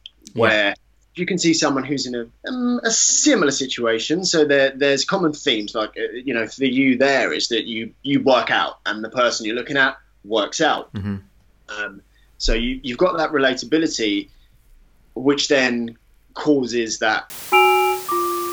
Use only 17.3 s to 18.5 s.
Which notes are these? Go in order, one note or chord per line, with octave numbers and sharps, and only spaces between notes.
F#4 G#5 E6 D7 F7
F4 D6